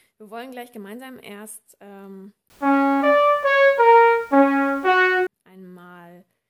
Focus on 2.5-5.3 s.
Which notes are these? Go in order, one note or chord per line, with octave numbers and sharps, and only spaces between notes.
C#4
D5
C#5
A#4
C#4
F#4